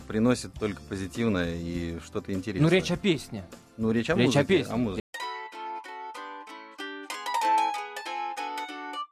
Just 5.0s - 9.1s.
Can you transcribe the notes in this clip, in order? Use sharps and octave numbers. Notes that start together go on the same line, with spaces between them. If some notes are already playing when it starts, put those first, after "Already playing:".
A#5
A3 C#4 F#4 A4 B5
A3 C#4 F4 A4
C#4 F#4 A4
B3 D4 G4 C6
A3 C#4 E4
D4 G4
B3 E4 G#4 C6
B5
A#5
A3 C4 E4 A5
G#5
B3 E4 G#4
A5
C4 F4 A4 G#5
B3 D4 F#4 A4 G#5
F#5
D4 F#4 A4
D5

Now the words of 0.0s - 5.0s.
приносит только позитивное и что-то интересное. Ну, речь о песне. Ну, речь о речь музыке. О песне. О музыке